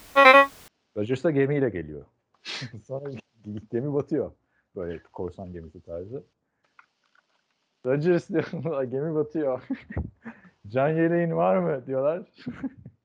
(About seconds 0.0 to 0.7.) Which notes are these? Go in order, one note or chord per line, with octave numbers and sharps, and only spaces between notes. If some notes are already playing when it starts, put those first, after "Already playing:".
C#4
C4
C#4